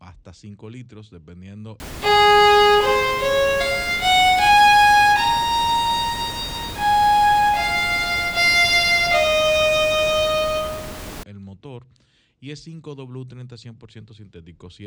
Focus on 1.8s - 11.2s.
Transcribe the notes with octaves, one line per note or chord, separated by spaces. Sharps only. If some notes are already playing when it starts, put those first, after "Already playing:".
G#4
C5
C#5
F5
F#5
G#5
A#5
G#5
F5
F5
D#5